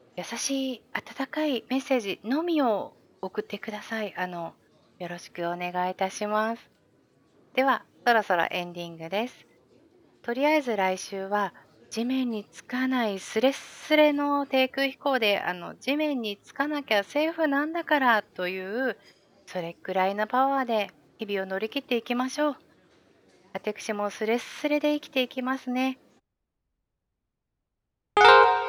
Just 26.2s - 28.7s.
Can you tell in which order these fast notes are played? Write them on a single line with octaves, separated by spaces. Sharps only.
G#4 F#5 A#4 C5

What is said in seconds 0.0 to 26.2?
優しい温かいメッセージのみを送ってください。あの、よろしくお願いいたします。では、そろそろエンディングです。とりあえず来週は地面につかないスレッスレの低空飛行であの地面につかなきゃセーフなんだからというそれくらいのパワーで日々を乗り切っていきましょう。私もスレッスレで生きていきますね。